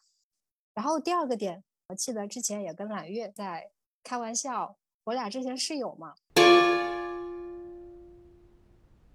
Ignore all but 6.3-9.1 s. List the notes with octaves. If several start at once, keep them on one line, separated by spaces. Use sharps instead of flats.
F4 D5 G#5 C#6